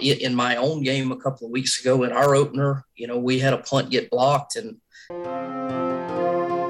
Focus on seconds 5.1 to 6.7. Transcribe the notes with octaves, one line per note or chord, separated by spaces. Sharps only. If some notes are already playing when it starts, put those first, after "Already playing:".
Already playing: F3
C#3 C4
C3 F3
C3
D#3
C#3 F4
F3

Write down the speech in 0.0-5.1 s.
In my own game a couple of weeks ago in our opener, you know, we had a punt get blocked and